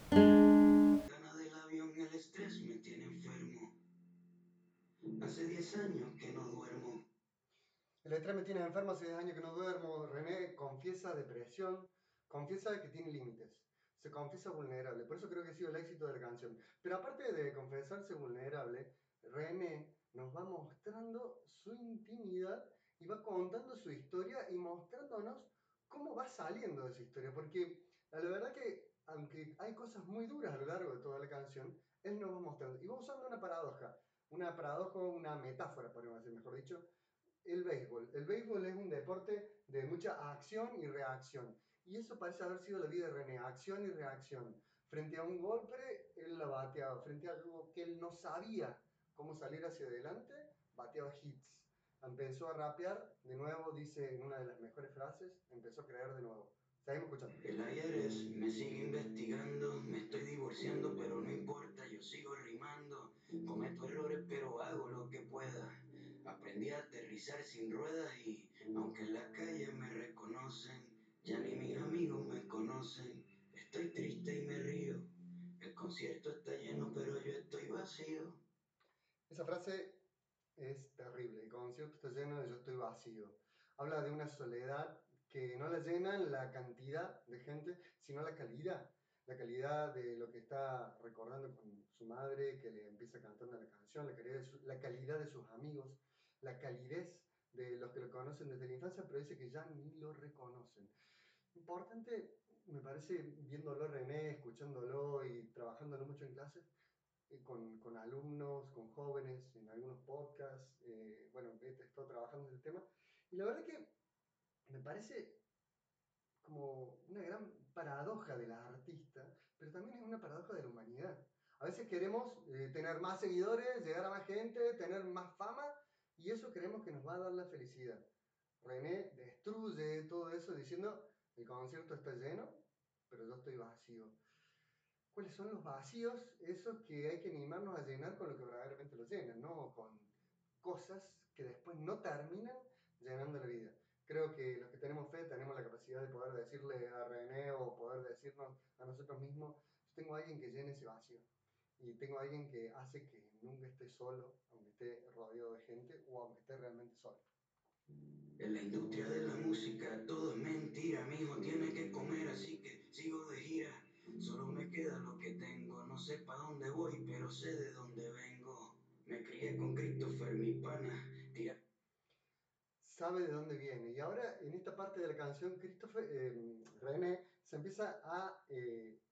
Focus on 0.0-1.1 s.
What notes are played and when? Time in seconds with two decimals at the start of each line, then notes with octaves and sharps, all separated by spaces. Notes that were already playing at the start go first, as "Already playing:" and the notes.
0.12 G#3 D4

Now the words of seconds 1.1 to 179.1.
del avión el estrés me tiene enfermo. Hace 10 años que no duermo. el estrés me tiene enfermo hace 10 años que no duermo. René confiesa depresión, confiesa que tiene límites. Se confiesa vulnerable, por eso creo que ha sido el éxito de la canción. Pero aparte de confesarse vulnerable, René nos va mostrando su intimidad y va contando su historia y mostrándonos cómo va saliendo de esa historia. Porque la verdad que, aunque hay cosas muy duras a lo largo de toda la canción, él nos va mostrando. Y va usando una paradoja, una paradoja, una metáfora, podríamos decir, mejor dicho, el béisbol. El béisbol es un deporte de mucha acción y reacción. Y eso parece haber sido la vida de René, acción y reacción. Frente a un golpe, él la bateaba. Frente a algo que él no sabía cómo salir hacia adelante, bateaba hits. Empezó a rapear, de nuevo, dice en una de las mejores frases, empezó a creer de nuevo. Seguimos escuchando. El IRS me sigue investigando, me estoy divorciando, pero no importa, yo sigo rimando. Cometo errores, pero hago lo que pueda. Aprendí a aterrizar sin ruedas y, aunque en la calle me reconocen, ya ni mis amigos me conocen. Estoy triste y me río. El concierto está lleno, pero yo estoy vacío. Esa frase es terrible. El concierto está lleno yo estoy vacío. Habla de una soledad que no la llenan la cantidad de gente, sino la calidad. La calidad de lo que está recordando con su madre, que le empieza cantando la canción, la calidad de, su- la calidad de sus amigos, la calidez de los que lo conocen desde la infancia, pero dice que ya ni lo reconocen. Importante, me parece, viéndolo René, escuchándolo y trabajándolo mucho en clases, eh, con, con alumnos, con jóvenes, en algunos podcasts, eh, bueno, he estado trabajando en el tema, y la verdad que me parece como una gran paradoja de la artista, pero también es una paradoja de la humanidad. A veces queremos eh, tener más seguidores, llegar a más gente, tener más fama, y eso creemos que nos va a dar la felicidad. René destruye todo eso diciendo, el concierto está lleno, pero yo estoy vacío. ¿Cuáles son los vacíos? Esos que hay que animarnos a llenar con lo que verdaderamente los llenan, no con cosas que después no terminan llenando la vida. Creo que los que tenemos fe tenemos la capacidad de poder decirle a René o poder decirnos a nosotros mismos, yo tengo a alguien que llene ese vacío. Y tengo a alguien que hace que nunca esté solo, aunque esté rodeado de gente o aunque esté realmente solo. En la industria de la música todo es mentira, mi hijo tiene que comer, así que sigo de gira. Solo me queda lo que tengo, no sé pa' dónde voy, pero sé de dónde vengo. Me crié con Christopher, mi pana, tira sabe de dónde viene. Y ahora en esta parte de la canción, Christopher, eh, René se empieza a eh,